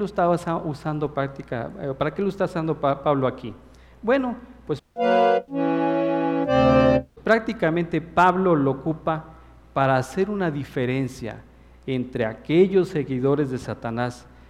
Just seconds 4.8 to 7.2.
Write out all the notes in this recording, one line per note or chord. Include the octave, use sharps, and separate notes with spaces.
F#3 A#3 B4 F5
E3 C#4
D2 C3 C4 C5 D5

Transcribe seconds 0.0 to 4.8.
lo usando práctica, eh, para qué lo está usando Pablo aquí? Bueno, pues